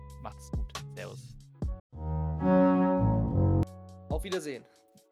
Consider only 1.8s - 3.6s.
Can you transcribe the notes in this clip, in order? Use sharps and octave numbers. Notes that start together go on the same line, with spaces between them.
D#2
F#3 C#4
A1
F#1